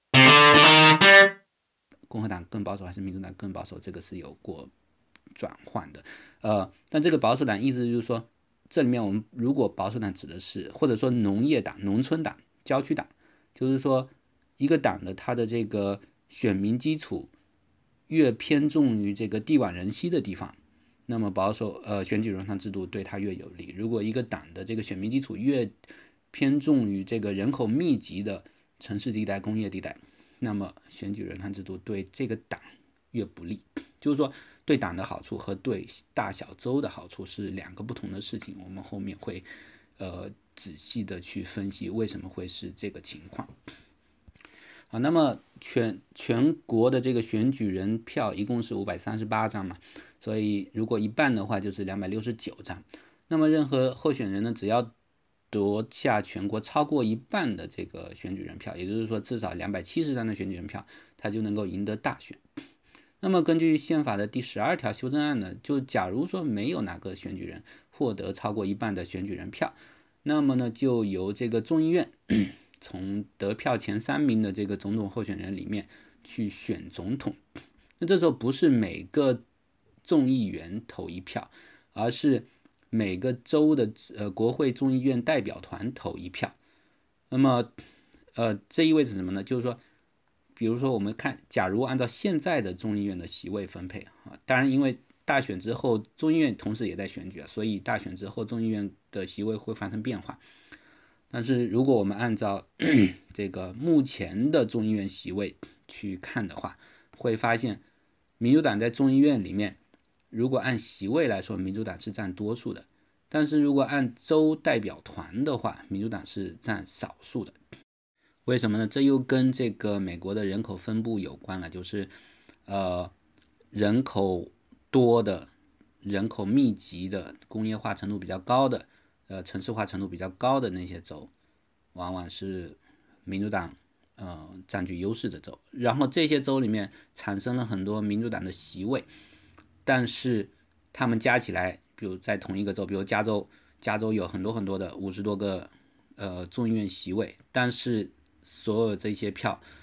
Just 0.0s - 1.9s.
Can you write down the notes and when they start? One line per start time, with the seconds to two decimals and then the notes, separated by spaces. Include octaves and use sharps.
0.14 C3
0.25 D3
0.54 D3
0.63 D#3
1.01 G3